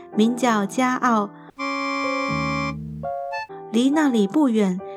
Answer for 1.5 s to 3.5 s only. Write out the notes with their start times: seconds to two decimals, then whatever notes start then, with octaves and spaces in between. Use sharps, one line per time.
1.59 C#4 C6 D6
2.04 C5
2.29 D#2 D#3 A3
3.03 C#5 F5
3.32 A5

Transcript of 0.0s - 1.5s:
名叫加奥，